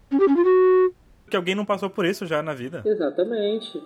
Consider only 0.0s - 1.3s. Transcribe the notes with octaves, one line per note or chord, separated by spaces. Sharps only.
C#4
G4
C#4
F4
F#4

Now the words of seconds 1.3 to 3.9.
que alguém não passou por isso já na vida. Exatamente.